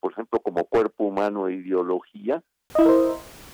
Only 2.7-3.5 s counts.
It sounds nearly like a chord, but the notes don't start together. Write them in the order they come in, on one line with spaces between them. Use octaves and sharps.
D#5 E4 E5 A#4 C5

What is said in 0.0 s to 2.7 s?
por ejemplo, como Cuerpo Humano e Ideología,